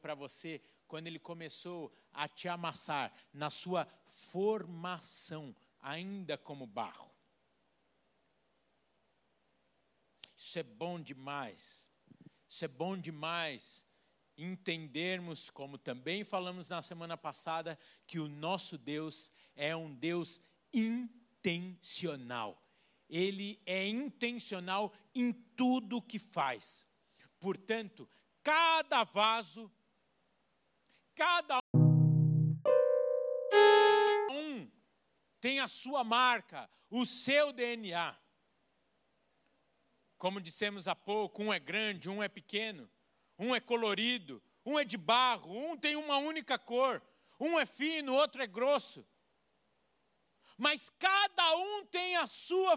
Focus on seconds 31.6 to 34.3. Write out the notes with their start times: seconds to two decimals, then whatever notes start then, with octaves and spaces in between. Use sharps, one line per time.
31.74 B2 D#3
32.66 B4 C5 D5
33.53 G#4 A4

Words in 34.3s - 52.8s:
um tem a sua marca, o seu DNA. Como dissemos há pouco, um é grande, um é pequeno, um é colorido, um é de barro, um tem uma única cor, um é fino, outro é grosso mas cada um tem a sua